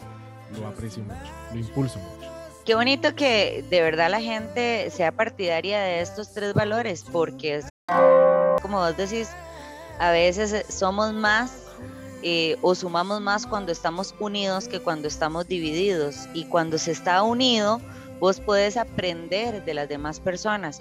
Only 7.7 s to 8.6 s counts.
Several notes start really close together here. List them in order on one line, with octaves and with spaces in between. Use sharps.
F3 F#4 C4 G3